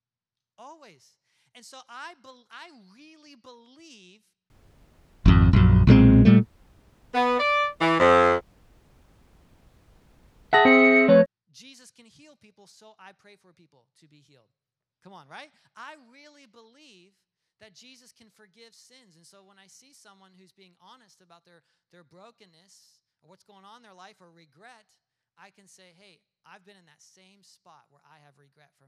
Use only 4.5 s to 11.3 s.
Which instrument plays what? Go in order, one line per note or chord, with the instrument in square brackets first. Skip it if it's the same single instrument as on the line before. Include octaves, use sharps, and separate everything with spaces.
[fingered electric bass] G#1 F2
A#1 F#2
B1 A#2 G#3 C4
A#2 G3 A3
[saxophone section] B3
D5
E3
F2
[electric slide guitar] G#4 E5 [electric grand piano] F#5 A5 A#6
[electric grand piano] C4 [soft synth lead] C#7
[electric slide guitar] F3 A3 B4 [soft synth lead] C#5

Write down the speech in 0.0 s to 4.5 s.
Always. And so I, be- I really believe